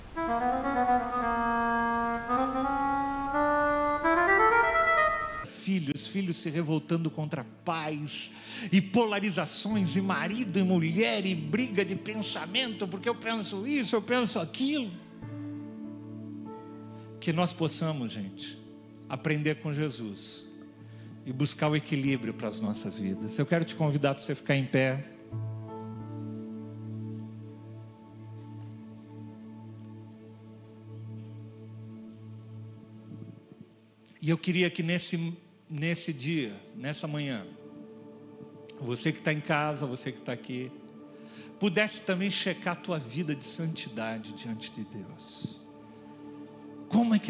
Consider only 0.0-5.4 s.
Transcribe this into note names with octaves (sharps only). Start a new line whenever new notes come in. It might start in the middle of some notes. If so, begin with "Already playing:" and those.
E4
A#3
B3
C4
C#4
B3
B3
A#3
B3
A#3
B3
C4
C4
C#4
D4
E4
F4
G4
A4
A#4
E5
E5
E5
D#5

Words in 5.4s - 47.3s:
filhos, filhos se revoltando contra pais, e polarizações, e marido e mulher, e briga de pensamento, porque eu penso isso, eu penso aquilo que nós possamos, gente, aprender com Jesus e buscar o equilíbrio para as nossas vidas. Eu quero te convidar para você ficar em pé. E eu queria que nesse, nesse dia, nessa manhã, você que está em casa, você que está aqui, pudesse também checar a tua vida de santidade diante de Deus. Como é que